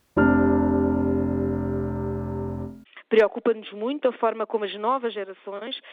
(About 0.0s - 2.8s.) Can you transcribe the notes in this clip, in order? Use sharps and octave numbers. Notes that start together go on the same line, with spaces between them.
F1 C3 D4 F6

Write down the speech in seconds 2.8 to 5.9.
Preocupa-nos muito a forma como as novas gerações